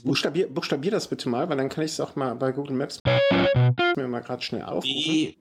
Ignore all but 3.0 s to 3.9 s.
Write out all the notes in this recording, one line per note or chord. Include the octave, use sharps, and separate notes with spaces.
B2 C#5
F#3 C#4 F4
B2
F4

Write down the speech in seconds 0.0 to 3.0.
Buchstabier, buchstabier das bitte mal, weil dann kann ich es auch mal bei Google Maps